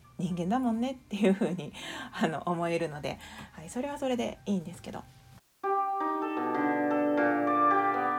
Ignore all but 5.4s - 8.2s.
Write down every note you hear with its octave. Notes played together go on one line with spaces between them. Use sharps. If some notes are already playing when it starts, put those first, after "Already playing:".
G4
D#4
A4
B2
D3
A4
A#2
D5
G4
B3